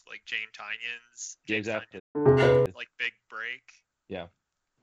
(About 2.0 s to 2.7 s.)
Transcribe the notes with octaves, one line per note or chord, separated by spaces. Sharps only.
D3
C3 G#4
B4